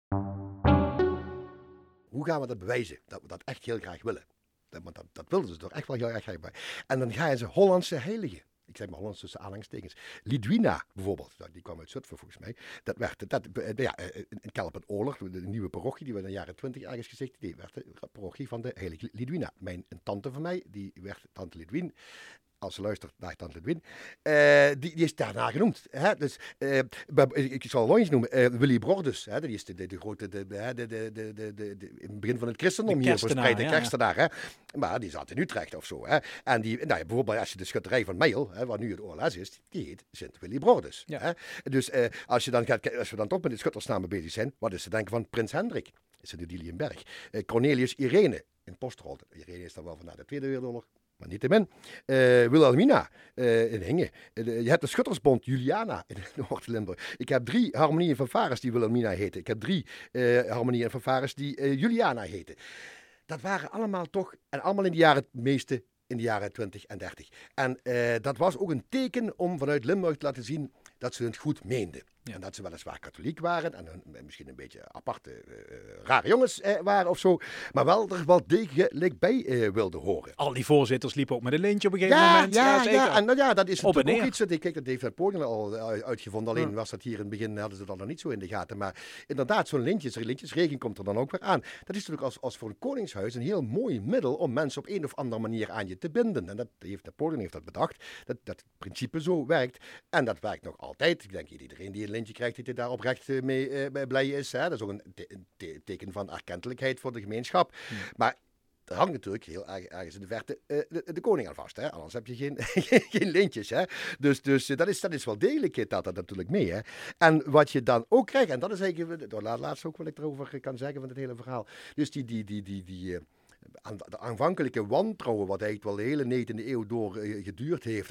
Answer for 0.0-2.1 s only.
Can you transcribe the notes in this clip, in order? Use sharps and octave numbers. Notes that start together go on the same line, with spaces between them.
G2
E2 C3 F#3 G3 C#4 D4
F#4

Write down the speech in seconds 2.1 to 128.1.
Hoe gaan we dat bewijzen, dat we dat echt heel graag willen? Dat, dat, dat wilden ze toch echt wel heel erg graag. En dan gaan ze Hollandse heiligen ik zeg maar Hollands tussen aanhalingstekens. Lidwina bijvoorbeeld, die kwam uit Zutphen volgens mij. Dat werd, dat, ja, in Kelpen Oorlog, de nieuwe parochie, die we in de jaren twintig ergens gezegd, die werd de parochie van de heilige Lidwina. Mijn een tante van mij, die werd tante Lidwin als ze luistert naar Tante Edwin, uh, die, die, is daarna genoemd. Hè? Dus, uh, ik zal eens noemen, uh, Willy Brodus, hè? die is de, de, de grote, de, de, de, de, de, de, in het begin van het christendom hier verspreid, de kerstenaar. Hè? Maar die zat in Utrecht of zo. Hè? En die, nou ja, bijvoorbeeld als je de schutterij van Meil, hè, waar nu het oorles is, die heet Sint Willy Brodus. Ja. Hè? Dus als, je dan gaat, als we dan toch met de schuttersnamen bezig zijn, wat is te denken van Prins Hendrik? Is het de Dilienberg. Cornelius Irene in Postrolde. Irene is dan wel van na de Tweede Wereldoorlog maar niet te min. Uh, Wilhelmina uh, in Hingen. Uh, je hebt de Schuttersbond Juliana in Noord-Limburg. Ik heb drie harmonieën van Fares die Wilhelmina heten. Ik heb drie harmonieën van Fares die Juliana heten. Dat waren allemaal toch, en allemaal in de jaren, het meeste in de jaren 20 en 30. En dat was ook een teken om vanuit Limburg te laten zien dat ze het goed meenden. Ja. En dat ze weliswaar katholiek waren en een- misschien een beetje aparte, eh, rare jongens eh, waren of zo. Maar wel er wel degelijk bij eh, wilden horen. Al die voorzitters liepen ook met een lintje op een gegeven Ja, moment. ja, zeker. ja, en nou ja, dat is natuurlijk ook iets. dat- Kijk, dat heeft Van Poorten al uitgevonden. Alleen Ja. was dat hier in het begin, hadden ze dat nog niet zo in de gaten. Maar inderdaad, zo'n lintjes, lintjesregen komt er dan ook weer aan. Dat is natuurlijk als, als voor een koningshuis een heel mooi middel om mensen op een of andere manier aan je te binden. En dat heeft Napoleon heeft dat bedacht, dat dat principe zo werkt. En dat werkt nog altijd. Ik denk iedereen die lintje krijgt, dat hij daar oprecht eh, mee eh, blij is. Hè? Dat is ook een, te- een te- teken van erkentelijkheid voor de gemeenschap. Maar er hangt natuurlijk heel erg ergens in de verte eh, de, de koning aan vast. Hè? Anders heb je geen, geen lintjes. Hè? Dus, dus dat, is, dat is wel degelijk, eh, dat dat natuurlijk mee. Hè? En wat je dan ook krijgt, en dat is eigenlijk la- laatste ook wat ik erover kan zeggen van het hele verhaal. Dus die, die, die, die, die, de aanvankelijke wantrouwen, wat eigenlijk wel de hele 19e eeuw door eh, geduurd heeft.